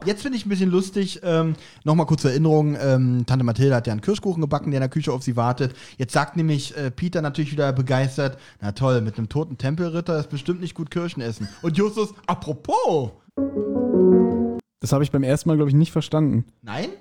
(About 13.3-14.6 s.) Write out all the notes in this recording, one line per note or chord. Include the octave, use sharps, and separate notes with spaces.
C#4
G#3
B3
F#3
A#3
A#3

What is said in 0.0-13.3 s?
Jetzt finde ich ein bisschen lustig, ähm, nochmal kurze Erinnerung, ähm, Tante Mathilde hat ja einen Kirschkuchen gebacken, der in der Küche auf sie wartet. Jetzt sagt nämlich äh, Peter natürlich wieder begeistert, na toll, mit einem toten Tempelritter ist bestimmt nicht gut Kirschen essen. Und Justus, apropos,